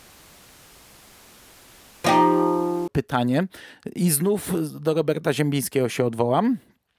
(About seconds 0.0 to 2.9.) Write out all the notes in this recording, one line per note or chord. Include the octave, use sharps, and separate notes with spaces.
F3 D#4 G4